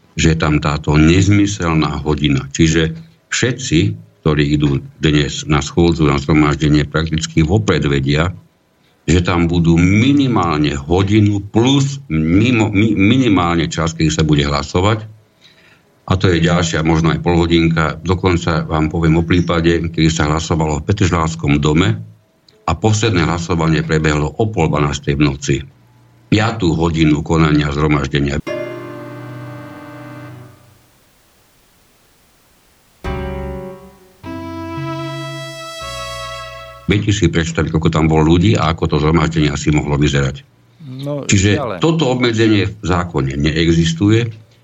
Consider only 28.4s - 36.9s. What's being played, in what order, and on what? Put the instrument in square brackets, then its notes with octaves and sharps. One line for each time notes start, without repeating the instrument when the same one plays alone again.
[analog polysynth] G2 B2 [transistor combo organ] D#3 D4 [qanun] F4 [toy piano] G4 D5 D#5
[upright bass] C#2 C#3 [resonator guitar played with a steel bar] F#3 G3
[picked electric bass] F#1 C4 [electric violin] E4
[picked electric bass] C#3 [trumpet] E5
[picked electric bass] B1 [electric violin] C#5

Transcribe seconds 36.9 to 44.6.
Viete si predstaviť, koľko tam bolo ľudí a ako to zhromaždenie asi mohlo vyzerať. No, Čiže ale... toto obmedzenie v zákone neexistuje